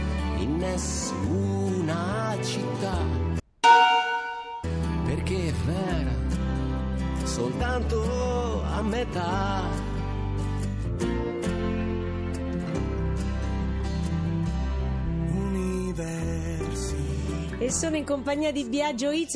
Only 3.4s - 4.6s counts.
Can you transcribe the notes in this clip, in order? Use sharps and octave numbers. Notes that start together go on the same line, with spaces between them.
A#4 F#5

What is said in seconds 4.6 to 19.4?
perché è vera soltanto a metà. E sono in compagnia di Biagio Izzo.